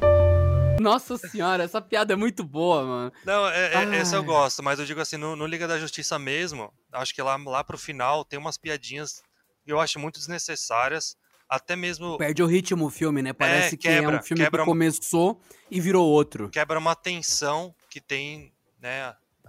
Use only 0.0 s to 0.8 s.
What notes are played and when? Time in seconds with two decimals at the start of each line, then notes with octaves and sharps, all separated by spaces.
0.02 F2 D5
0.20 F2
0.36 C3
0.53 C3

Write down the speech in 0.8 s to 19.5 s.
Nossa senhora, essa piada é muito boa, mano. Não, é, é, essa eu gosto, mas eu digo assim, no, no, Liga da Justiça mesmo, acho que lá, lá pro final tem umas piadinhas que eu acho muito desnecessárias até mesmo. Perde o ritmo o filme, né? Parece é, quebra, que é um filme que começou e virou outro. Quebra uma tensão que tem, né?